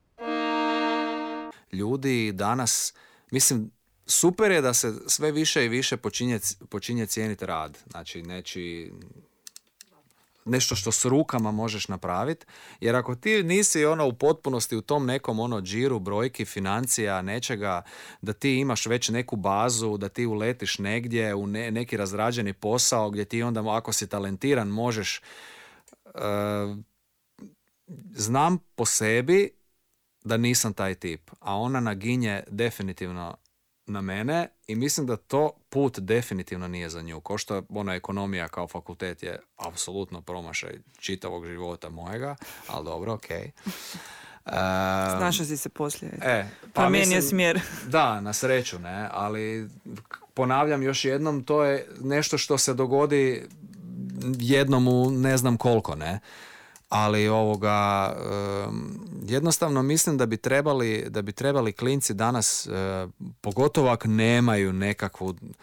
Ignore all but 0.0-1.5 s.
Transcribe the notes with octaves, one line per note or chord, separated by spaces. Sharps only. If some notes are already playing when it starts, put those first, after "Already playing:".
A#3 D#4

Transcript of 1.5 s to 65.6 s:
ljudi danas, mislim, super je da se sve više i više počinje, počinje cijeniti rad. Znači, neći, nešto što s rukama možeš napraviti, jer ako ti nisi ono u potpunosti u tom nekom ono džiru, brojki, financija, nečega, da ti imaš već neku bazu, da ti uletiš negdje u ne- neki razrađeni posao gdje ti onda ako si talentiran možeš e, znam po sebi da nisam taj tip, a ona naginje definitivno na mene i mislim da to put definitivno nije za nju. Ko što ona ekonomija kao fakultet je apsolutno promašaj čitavog života mojega, ali dobro, okej. E, Snašao si se poslije. E, Promijenio mislim- smjer. Da, na sreću, ne, ali ponavljam još jednom, to je nešto što se dogodi jednom u ne znam koliko, ne. Ali ovoga, jednostavno mislim da bi trebali, da bi trebali klinci danas, e, pogotovo ako nemaju nekakvu,